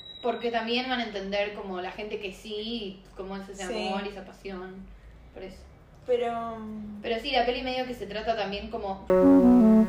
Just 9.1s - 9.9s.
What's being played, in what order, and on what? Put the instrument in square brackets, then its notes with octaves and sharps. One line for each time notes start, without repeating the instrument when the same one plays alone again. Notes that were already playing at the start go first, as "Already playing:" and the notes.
Already playing: [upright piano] F#3
[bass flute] C#4
B3
A3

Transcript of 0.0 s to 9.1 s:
porque también van a entender como la gente que sí, cómo es ese Sí. amor y esa pasión. Por eso. Pero. Pero sí, la peli medio que se trata también como.